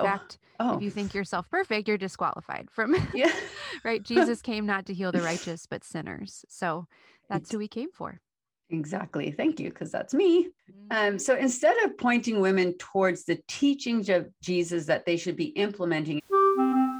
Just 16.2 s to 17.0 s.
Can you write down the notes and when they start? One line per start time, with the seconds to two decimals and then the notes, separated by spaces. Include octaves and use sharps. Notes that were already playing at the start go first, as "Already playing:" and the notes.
16.32 G4
16.57 C4
16.74 C4